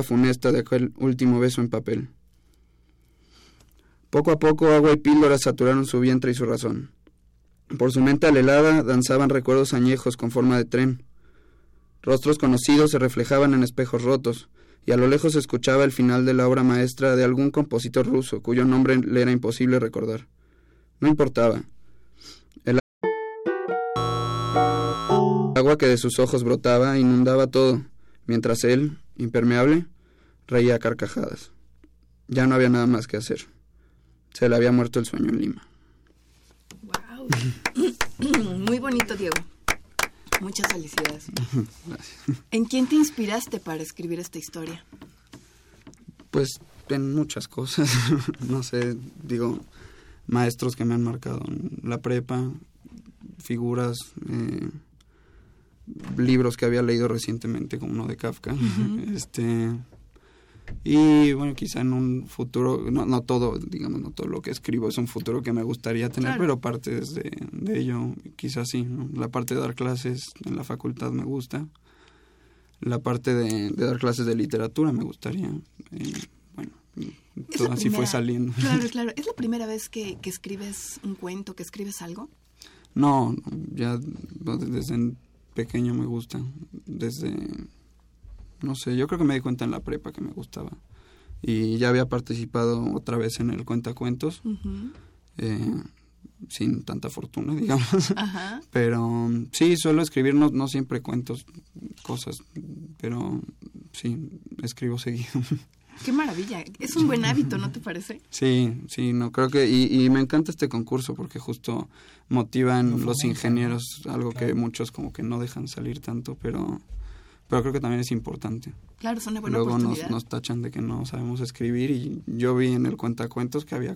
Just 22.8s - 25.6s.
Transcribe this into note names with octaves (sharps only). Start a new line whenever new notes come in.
A4
F#4 G4 B4
A#4 F#5
A1 A#2 C#6 E6
D4 A#4 F#5
C#3 G#3 F#4 G4 A5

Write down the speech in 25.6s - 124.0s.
agua que de sus ojos brotaba inundaba todo, mientras él, impermeable, reía a carcajadas. Ya no había nada más que hacer. Se le había muerto el sueño en Lima. Wow. Muy bonito, Diego. Muchas felicidades. Gracias. ¿En quién te inspiraste para escribir esta historia? Pues en muchas cosas. no sé, digo, maestros que me han marcado en la prepa, figuras, eh, libros que había leído recientemente, como uno de Kafka. Este y bueno, quizá en un futuro, no, no todo, digamos, no todo lo que escribo es un futuro que me gustaría tener, Claro. pero parte de, de ello, quizás sí. ¿no? La parte de dar clases en la facultad me gusta. La parte de, de dar clases de literatura me gustaría. ¿Es todo así primera- fue saliendo. Claro, claro. ¿Es la primera vez que, que escribes un cuento, que escribes algo? No, ya no, desde pequeño me gusta. Desde, no sé, yo creo que me di cuenta en la prepa que me gustaba. Y ya había participado otra vez en el Cuentacuentos, eh, sin tanta fortuna, digamos. Ajá. Pero sí, suelo escribir, no, no siempre cuentos, cosas, pero sí, escribo seguido. Qué maravilla. Es un buen hábito, ¿no te parece? Sí, sí, no creo que y, y me encanta este concurso porque justo motivan los ingenieros algo que muchos como que no dejan salir tanto, pero pero creo que también es importante. Claro, es una buena Luego nos, tachan de que no sabemos escribir y yo vi en el cuentacuentos que había